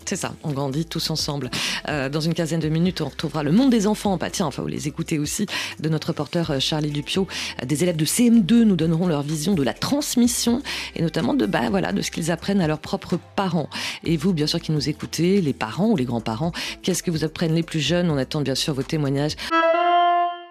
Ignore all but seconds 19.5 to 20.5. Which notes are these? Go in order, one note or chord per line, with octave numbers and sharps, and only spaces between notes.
E4
E5
F4